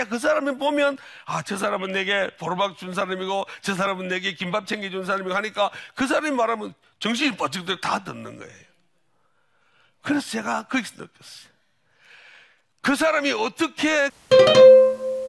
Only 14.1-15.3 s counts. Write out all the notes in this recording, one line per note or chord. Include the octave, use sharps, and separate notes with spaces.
C5
G4
D#5
C5